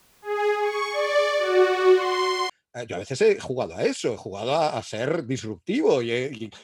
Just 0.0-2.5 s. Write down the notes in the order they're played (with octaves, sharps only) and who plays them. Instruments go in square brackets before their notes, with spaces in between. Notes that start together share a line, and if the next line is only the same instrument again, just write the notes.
[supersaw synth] G#4
C#6
D5
F#4
C6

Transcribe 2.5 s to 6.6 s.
eh, yo a veces he jugado a eso, he jugado a, ser disruptivo y, y,